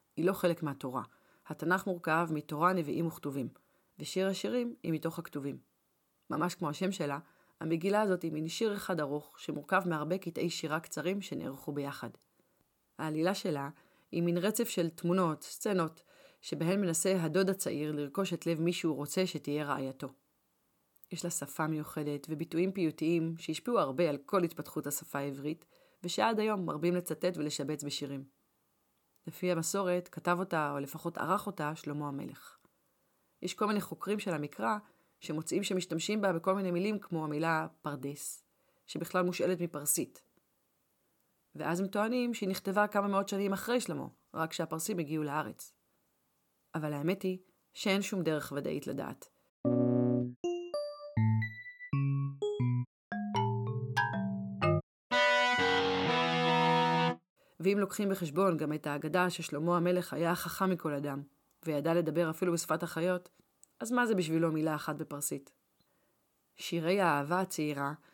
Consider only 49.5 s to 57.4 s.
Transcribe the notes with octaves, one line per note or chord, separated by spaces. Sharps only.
B2 C#4 D5
F4
D5
A2
B6
C#3
G#4
B2
G#3
A#2 A5
C3
G#5 A#5 B5 G6 G#6
G3
G2 D#3 F4 D#5
B3 D5 F#5 B5
F#2 A#4 G5
E3 B3 E4
A#5